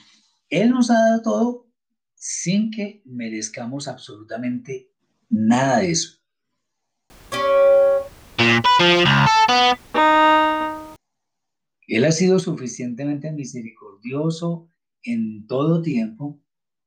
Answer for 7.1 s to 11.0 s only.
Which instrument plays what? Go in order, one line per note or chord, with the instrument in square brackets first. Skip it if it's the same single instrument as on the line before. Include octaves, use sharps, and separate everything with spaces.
[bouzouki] C#4 G4 C#5
[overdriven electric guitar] A#2
B4
F3
C#2
A4
B3
[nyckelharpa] D#4